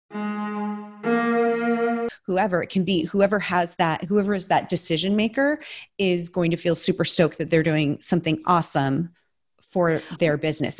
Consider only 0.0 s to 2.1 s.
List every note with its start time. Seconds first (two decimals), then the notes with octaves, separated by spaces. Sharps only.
0.12 G#3
1.04 A#3
1.49 A#3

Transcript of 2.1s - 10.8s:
whoever. It can be whoever has that, whoever is that decision maker is going to feel super stoked that they're doing something awesome for their business.